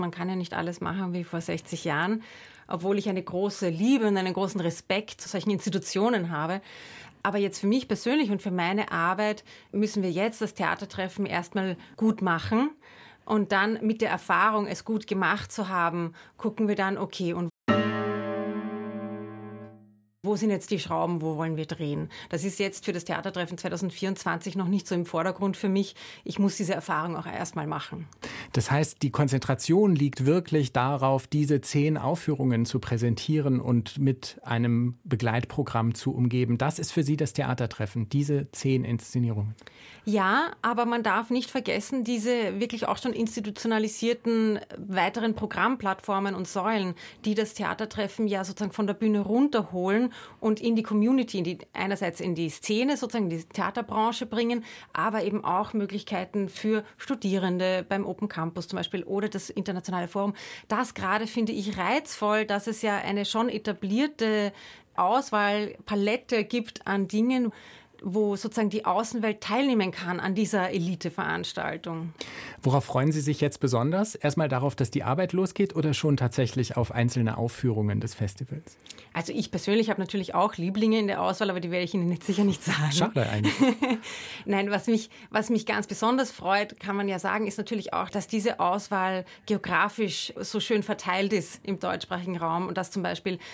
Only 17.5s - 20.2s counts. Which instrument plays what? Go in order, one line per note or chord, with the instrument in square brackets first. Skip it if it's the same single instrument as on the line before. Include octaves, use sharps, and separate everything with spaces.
[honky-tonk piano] A2 G#3 D5 E6 A#6 F7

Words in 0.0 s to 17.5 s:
Man kann ja nicht alles machen wie vor 60 Jahren, obwohl ich eine große Liebe und einen großen Respekt zu solchen Institutionen habe. Aber jetzt für mich persönlich und für meine Arbeit müssen wir jetzt das Theatertreffen erstmal gut machen. Und dann mit der Erfahrung, es gut gemacht zu haben, gucken wir dann, okay, und